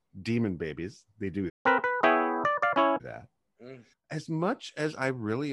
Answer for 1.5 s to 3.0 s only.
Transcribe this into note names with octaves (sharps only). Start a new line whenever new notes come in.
C4 A#4 B4
B4
B3 E4 G#4 C#5 E5 G5
D5
D5 F5
C#4 E4 C#5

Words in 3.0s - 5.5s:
that. Mm. As much as I really